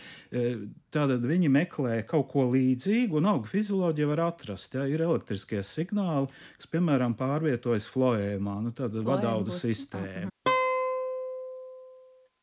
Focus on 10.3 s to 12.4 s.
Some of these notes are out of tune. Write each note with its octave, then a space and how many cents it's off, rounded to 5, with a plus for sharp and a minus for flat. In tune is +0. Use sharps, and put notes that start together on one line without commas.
C5 -30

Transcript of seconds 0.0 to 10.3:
E, tātad viņi meklē kaut ko līdzīgu, un auga fizioloģija var atrast. Ja, ir elektriskie signāli, kas, piemēram, pārvietojas floēmā, nu, tāda vadaudu sistēma.